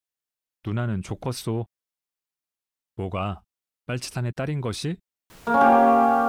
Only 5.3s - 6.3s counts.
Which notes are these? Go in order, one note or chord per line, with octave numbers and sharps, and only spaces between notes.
A#3
C#4
G4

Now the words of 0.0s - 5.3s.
누나는 좋겠소. 뭐가? 빨치산의 딸인 것이?